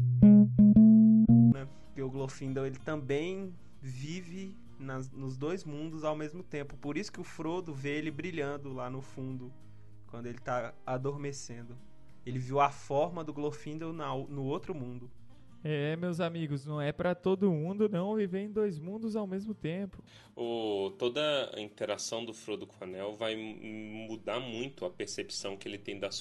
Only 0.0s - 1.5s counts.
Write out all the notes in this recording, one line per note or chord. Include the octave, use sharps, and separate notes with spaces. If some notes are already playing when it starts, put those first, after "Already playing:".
Already playing: B2
G#3
G#3
A3
B2 A#3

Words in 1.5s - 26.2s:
né? Porque o Glorfindel ele também vive nas- nos dois mundos ao mesmo tempo. Por isso que o Frodo vê ele brilhando lá no fundo quando ele tá adormecendo. Ele viu a forma do Glorfindel na- no outro mundo. É, meus amigos, não é pra todo mundo não viver em dois mundos ao mesmo tempo. O, toda a interação do Frodo com o Anel vai mudar muito a percepção que ele tem das